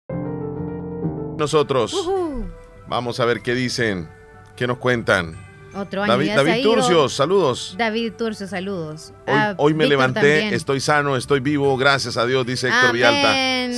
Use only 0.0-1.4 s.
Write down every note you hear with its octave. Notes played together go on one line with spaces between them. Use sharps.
F1 F2 D3 C5
A#4
A4
F1 F2 D3 A#4
A#4
A#4
A#4
F1 D#2 D#3 G4
A4